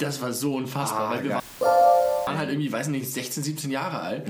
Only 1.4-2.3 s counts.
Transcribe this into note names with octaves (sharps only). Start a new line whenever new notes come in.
C5 D5 F5 A5